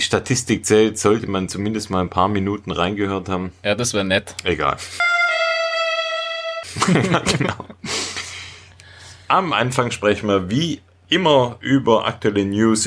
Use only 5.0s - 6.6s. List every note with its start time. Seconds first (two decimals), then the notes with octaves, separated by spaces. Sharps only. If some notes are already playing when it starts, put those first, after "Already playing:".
Already playing: F5
5.30 E5
5.73 E5
6.14 E5